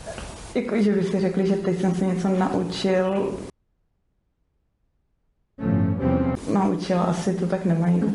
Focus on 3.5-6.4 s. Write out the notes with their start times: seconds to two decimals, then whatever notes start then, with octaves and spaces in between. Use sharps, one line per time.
5.59 G1 A2 F3 A3 C#4
5.99 E2 C3 F3 G3 C4 C#4